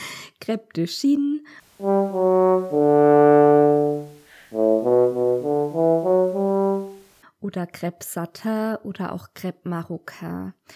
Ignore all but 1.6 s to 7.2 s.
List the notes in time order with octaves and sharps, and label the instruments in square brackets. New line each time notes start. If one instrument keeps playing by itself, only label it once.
[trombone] G3
F#3
D3
A2
B2
B2
D3
E3
F#3
G3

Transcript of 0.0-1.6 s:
Crêpe de Chine